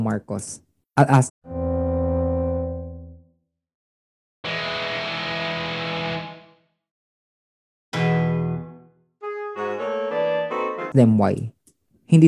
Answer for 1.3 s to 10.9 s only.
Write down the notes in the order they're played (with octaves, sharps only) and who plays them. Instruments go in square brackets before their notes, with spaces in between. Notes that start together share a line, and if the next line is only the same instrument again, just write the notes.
[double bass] E2 C4
[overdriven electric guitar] E3 G#3
[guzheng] E2 B2 B4
[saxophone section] G#4
G#2 F#4
A3 A#3 A4 A#4 C#5
E3 A#3 B3 D4 D5
A#3 C4 D#4 F#4 A4 B4
D#3 F3 G#3 C4 F4